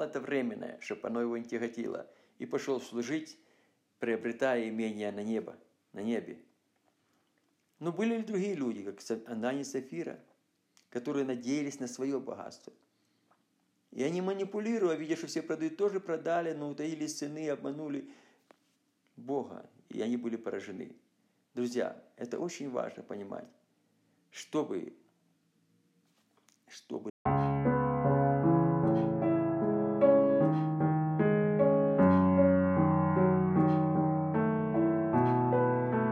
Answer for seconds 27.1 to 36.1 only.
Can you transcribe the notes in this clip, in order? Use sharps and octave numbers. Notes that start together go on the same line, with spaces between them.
C#2
B3
C#3
E3
A2
E4
G#3
C#4
D#3
D#3
G#3
C#4
F#2
C#4
D#3
F#3
D#3
D#3
A3
E4
B2
B4
A3